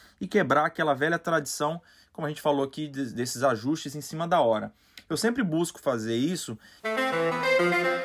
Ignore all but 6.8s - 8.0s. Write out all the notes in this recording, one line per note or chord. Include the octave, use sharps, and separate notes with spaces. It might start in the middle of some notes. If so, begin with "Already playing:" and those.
A3
C4
E3
B3
C5
F3
F4
C4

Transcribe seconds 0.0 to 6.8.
e quebrar aquela velha tradição, como a gente falou aqui, desses ajustes em cima da hora. Eu sempre busco fazer isso